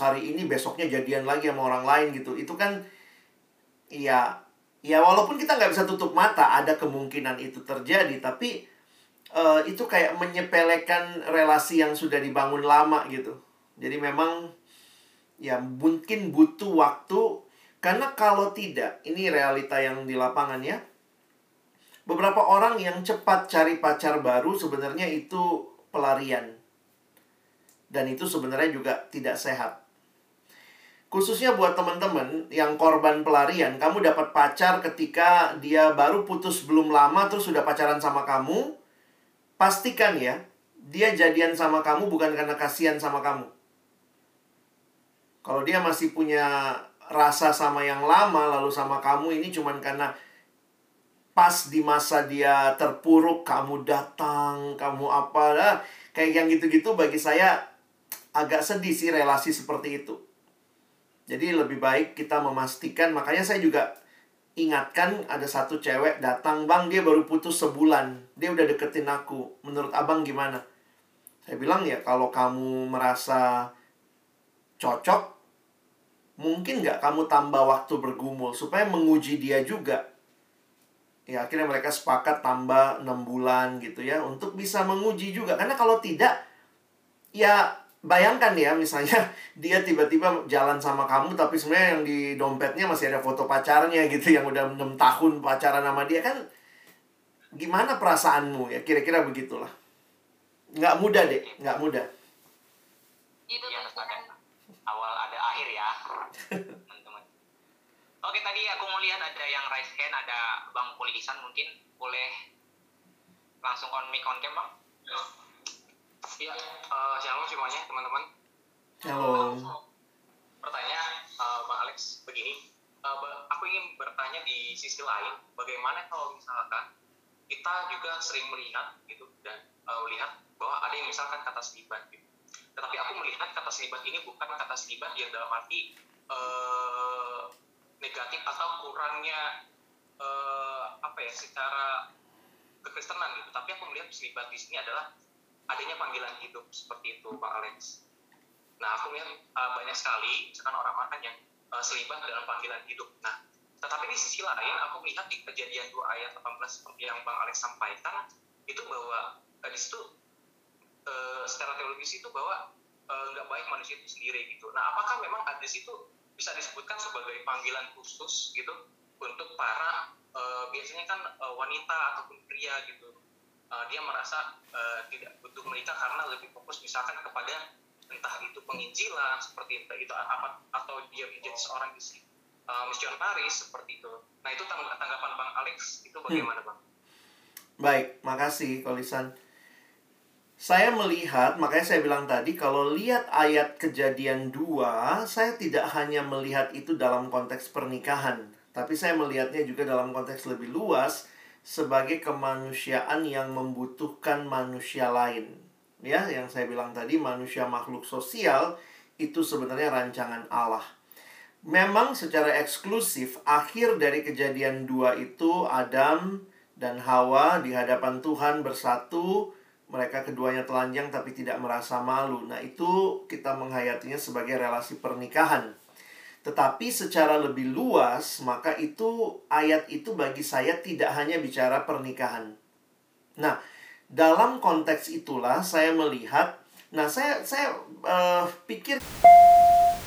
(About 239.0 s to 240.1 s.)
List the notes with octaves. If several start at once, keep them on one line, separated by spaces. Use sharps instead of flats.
F5